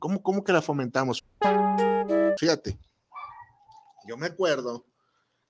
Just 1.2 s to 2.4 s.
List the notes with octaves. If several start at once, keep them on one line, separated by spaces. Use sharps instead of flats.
G3 G#4 G#5
A#4
E4 D5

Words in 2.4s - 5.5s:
Fíjate, yo me acuerdo,